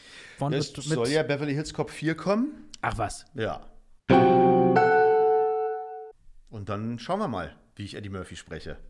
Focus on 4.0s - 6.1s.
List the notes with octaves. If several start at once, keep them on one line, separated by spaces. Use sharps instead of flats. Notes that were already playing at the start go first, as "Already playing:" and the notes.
B1 C3 F3 A3 F#4 G5
A4 F#5